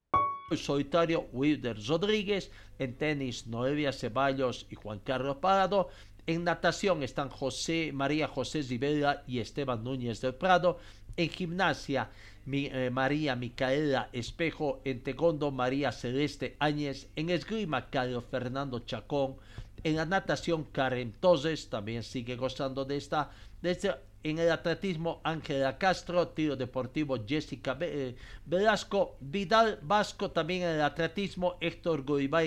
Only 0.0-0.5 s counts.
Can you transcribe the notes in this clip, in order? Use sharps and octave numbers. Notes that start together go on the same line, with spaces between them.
C#6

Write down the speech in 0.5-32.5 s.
el solitario Wilder Rodríguez. En tenis, Noelia Ceballos y Juan Carlos Parado. En natación están José, María José Rivera y Esteban Núñez del Prado. En gimnasia, eh, María Micaela Espejo, en taekwondo María Celeste Áñez, en esgrima Carlos Fernando Chacón, en la natación Karen Toses también sigue gozando de esta, desde en el atletismo Ángela Castro, tiro deportivo Jessica eh, Velasco, Vidal Vasco también en el atletismo, Héctor Goibay